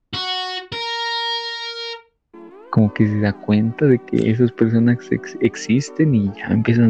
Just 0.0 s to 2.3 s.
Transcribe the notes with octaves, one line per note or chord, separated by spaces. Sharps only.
F#4
A#4